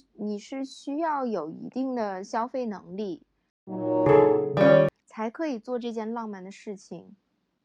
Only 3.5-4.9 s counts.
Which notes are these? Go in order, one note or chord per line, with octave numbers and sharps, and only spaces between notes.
A#2 F#3 D#4
C#3 G#4 A4
D#3 G3 C#4 F4